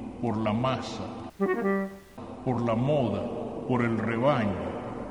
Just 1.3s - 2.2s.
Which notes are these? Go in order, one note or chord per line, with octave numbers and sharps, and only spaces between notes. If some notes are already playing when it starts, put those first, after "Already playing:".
G3
F#4
A#3
G3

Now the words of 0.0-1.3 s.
por la masa,